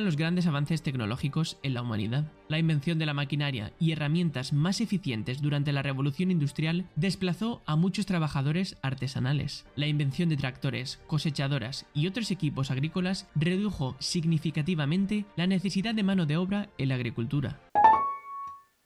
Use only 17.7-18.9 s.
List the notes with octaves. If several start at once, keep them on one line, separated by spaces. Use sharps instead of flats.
G#5
A5
C#6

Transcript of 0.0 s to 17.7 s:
los grandes avances tecnológicos en la humanidad. La invención de la maquinaria y herramientas más eficientes durante la revolución industrial desplazó a muchos trabajadores artesanales. La invención de tractores, cosechadoras y otros equipos agrícolas redujo significativamente la necesidad de mano de obra en la agricultura.